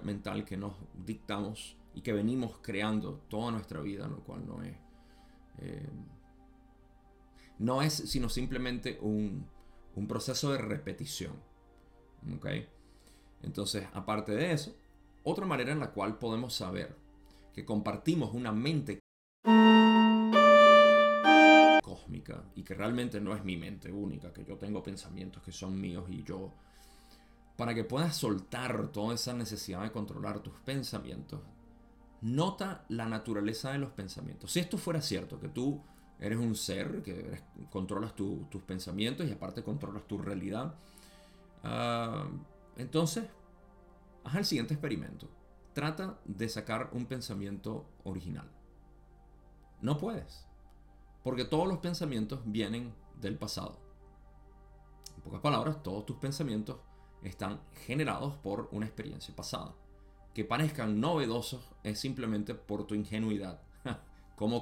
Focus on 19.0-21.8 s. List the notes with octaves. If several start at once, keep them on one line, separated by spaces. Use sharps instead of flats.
A3 A#5
D5
D#4 G5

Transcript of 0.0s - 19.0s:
mental que nos dictamos y que venimos creando toda nuestra vida, lo cual no es... Eh, no es sino simplemente un, un proceso de repetición. ¿ok? Entonces, aparte de eso, otra manera en la cual podemos saber que compartimos una mente